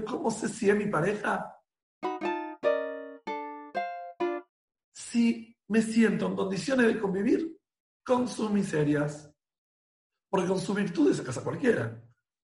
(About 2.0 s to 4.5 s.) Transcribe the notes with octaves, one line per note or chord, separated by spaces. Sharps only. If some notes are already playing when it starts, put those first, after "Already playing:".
D#4 F#4 B5
D#4 F4 A5
C#4 A#4 D5 D#5
D4 A4
C5 F5
D4 F4 D5 B5